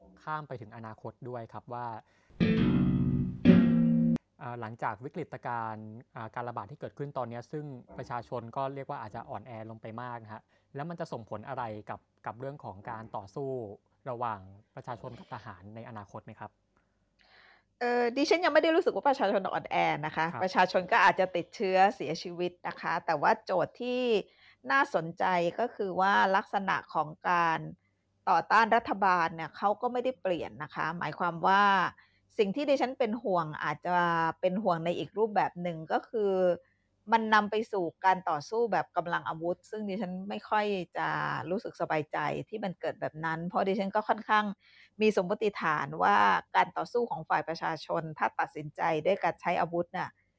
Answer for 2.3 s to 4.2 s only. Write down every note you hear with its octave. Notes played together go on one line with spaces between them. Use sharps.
E3 A3
F#1 B1
E3 F#3 A#3 C4